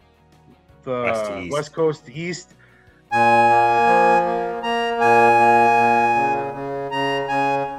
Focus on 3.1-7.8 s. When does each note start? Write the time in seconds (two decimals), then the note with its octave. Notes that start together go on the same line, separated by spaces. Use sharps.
3.12 A#2 G#5
3.50 A#3
3.87 F3
4.26 A#3
4.63 A#3 A#5
5.01 A#2 G#5
5.39 A#3
5.77 A#2
6.15 C#3
6.53 C#3
6.91 C#3 A#5
7.28 C#3 G#5